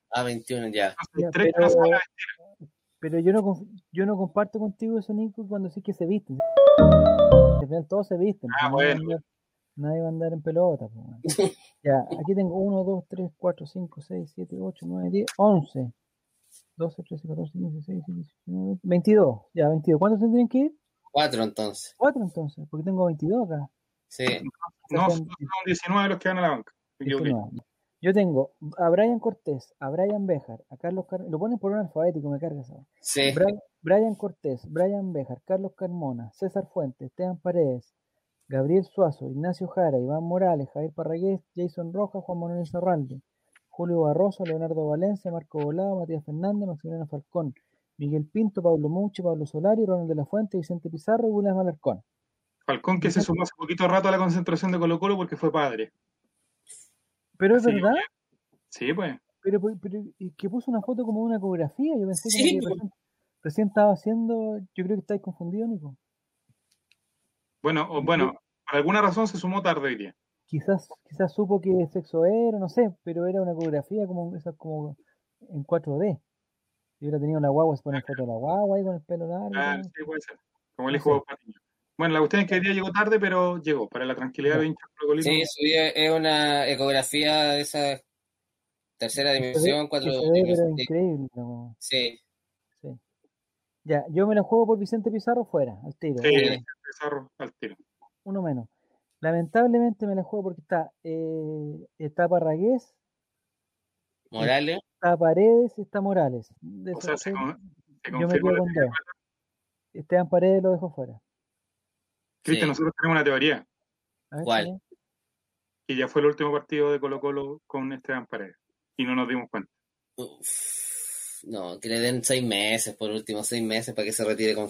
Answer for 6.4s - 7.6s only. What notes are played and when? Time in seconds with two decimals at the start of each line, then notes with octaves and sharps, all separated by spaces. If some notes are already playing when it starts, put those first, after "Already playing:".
Already playing: E5
6.57 C#5
6.67 D5
6.78 D#2 D#3 G3 A#3 D4 D#5
6.92 D#5
7.06 E5
7.19 D5
7.31 C2 C3 E3 C5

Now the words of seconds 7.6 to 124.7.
al final todos se visten. Ah, bueno. Nadie va a andar en pelota. Pues, ya, aquí tengo 1, 2, 3, 4, 5, 6, 7, 8, 9, 10, 11. 12, 13, 14, 15, 16, 17, 19, 22. Ya, 22. ¿Cuántos tendrían que ir? 4 entonces. 4 entonces, porque tengo 22 acá. Sí. No, son 19 los que van a la banca. Yo tengo a Brian Cortés, a Brian Bejar, a Carlos Carmona, lo ponen por un alfabético, me carga eso. Brian, Cortés, Brian Bejar, Carlos Carmona, César Fuentes, Esteban Paredes, Gabriel Suazo, Ignacio Jara, Iván Morales, Javier Parragués, Jason Rojas, Juan Manuel Zarralde, Julio Barroso, Leonardo Valencia, Marco Volado, Matías Fernández, Maximiliano Falcón, Miguel Pinto, Pablo Mucho, Pablo Solari, Ronald de la Fuente, Vicente Pizarro y William Malarcón. Falcón que se sumó hace poquito rato a la concentración de Colo Colo porque fue padre. ¿Pero es verdad? Sí, pues. Pero, pero, que puso una foto como de una ecografía. Yo pensé que recién, estaba haciendo. Yo creo que estáis confundido, Nico. Bueno, bueno, por alguna razón se sumó tarde hoy día. Quizás, quizás supo que sexo era, no sé, pero era una ecografía como esas como en 4D. Si hubiera tenido la guagua, se pone foto de la guagua ahí con el pelo largo. Ah, sí, puede ser. Como el hijo de Bueno, la cuestión es que hoy día llegó tarde, pero llegó, para la tranquilidad de hinchas Sí, es una ecografía de esa tercera dimensión, cuatro dimensiones. increíble. Sí. sí. Ya, yo me la juego por Vicente Pizarro fuera, al tiro. Sí, Vicente Pizarro al tiro. Uno menos. Lamentablemente me la juego porque está, eh, está Parragués. Morales. Está Paredes y está Morales. o sea, se, yo me quedo con dos. Esteban Paredes lo dejo fuera. Cristian, nosotros tenemos una teoría. ¿Cuál? Que ya fue el último partido de Colo Colo con Esteban Paredes y no nos dimos cuenta. No, que le den seis meses, por último, seis meses para que se retire con